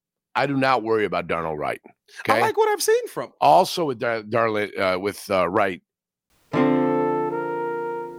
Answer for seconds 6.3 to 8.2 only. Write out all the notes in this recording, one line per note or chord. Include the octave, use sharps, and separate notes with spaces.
D3 F3 C4 A4
A#4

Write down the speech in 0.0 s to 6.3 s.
I do not worry about Darnell Wright. Okay. I like what I've seen from. also with Dar- Darlin, uh, with uh, Wright,